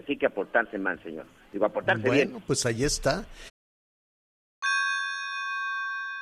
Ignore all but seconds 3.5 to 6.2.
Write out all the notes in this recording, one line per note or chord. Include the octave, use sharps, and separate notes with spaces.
C#6 G6 G#6 D#7